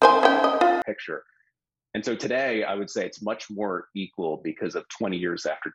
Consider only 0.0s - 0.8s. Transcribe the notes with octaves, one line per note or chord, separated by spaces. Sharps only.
D#3 C5 G#5
C#4 G5
D#5
F4